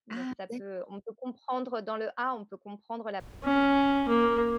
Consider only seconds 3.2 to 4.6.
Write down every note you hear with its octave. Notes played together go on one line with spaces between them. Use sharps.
C#4
A#3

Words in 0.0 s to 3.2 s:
Donc Ah ça d'acc peut on peut comprendre dans le A, on peut comprendre la